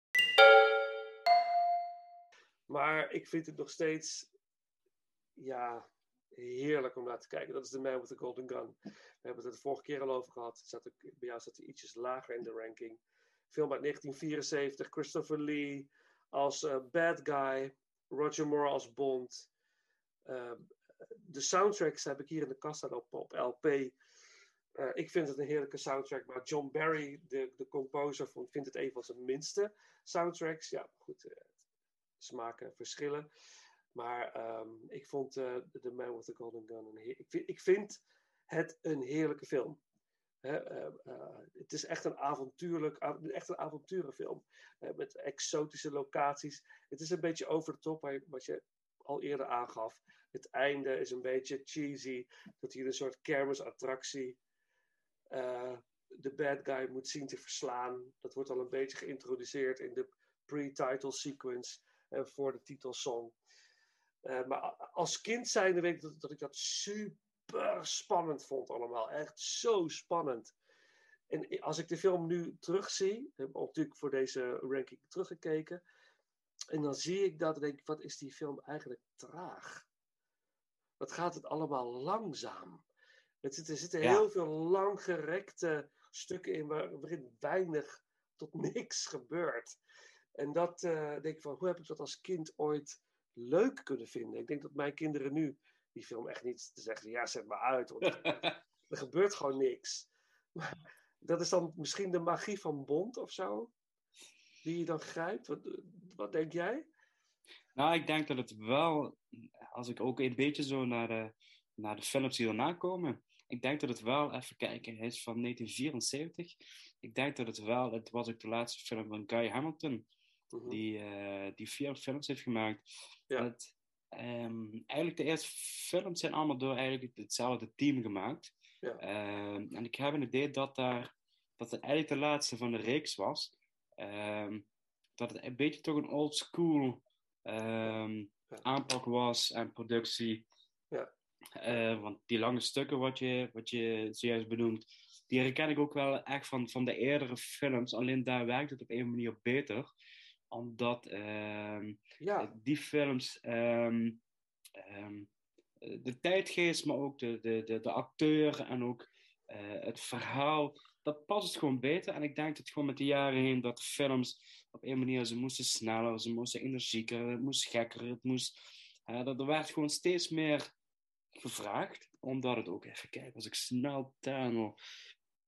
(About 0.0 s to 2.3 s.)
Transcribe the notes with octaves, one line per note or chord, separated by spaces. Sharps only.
B6 F7
A4 C#5 G5 F6 C#7 G7
F5